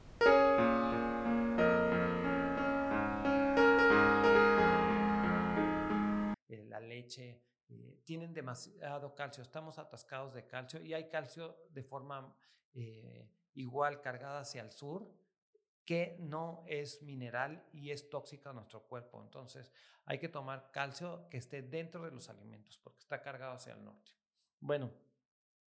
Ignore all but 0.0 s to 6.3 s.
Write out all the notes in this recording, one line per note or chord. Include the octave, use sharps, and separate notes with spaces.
A#4
C#4 G#4 C#5
A#2
A#2
A#3
F2 A#4 D#5
F2
C#4
C#4
G#2
C#4
C#4 A#4
A#4
G#2 G#4
G#3 A#4
G#4
F2 G#4
G#3
F2
D#4 G#4
G#3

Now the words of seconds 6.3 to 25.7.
eh, la leche, eh, tienen demasiado calcio, estamos atascados de calcio y hay calcio de forma igual cargada hacia el sur, que no es mineral y es tóxica a nuestro cuerpo. Entonces hay que tomar calcio que esté dentro de los alimentos porque está cargado hacia el norte. Bueno,